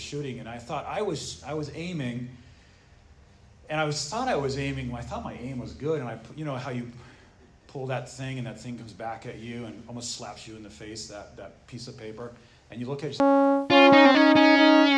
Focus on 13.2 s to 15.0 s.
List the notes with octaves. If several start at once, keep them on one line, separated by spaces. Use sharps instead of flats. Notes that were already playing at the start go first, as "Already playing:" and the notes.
Already playing: C#4
C#4 F4
D#4
C4
C#4 D#4
C#4
D#4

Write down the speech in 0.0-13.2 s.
shooting, and I thought I was I was aiming, and I was thought I was aiming. I thought my aim was good, and I you know how you pull that thing and that thing comes back at you and almost slaps you in the face that that piece of paper, and you look at it, it's